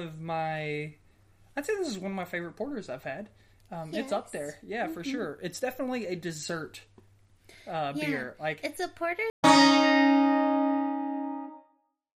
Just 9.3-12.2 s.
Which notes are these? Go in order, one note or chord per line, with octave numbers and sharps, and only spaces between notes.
C#4 D#4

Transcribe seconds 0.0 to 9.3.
of my. I'd say this is one of my favorite porters I've had. Um, It's up there, yeah, for sure. It's definitely a dessert uh, Yeah. beer. Like It's a porter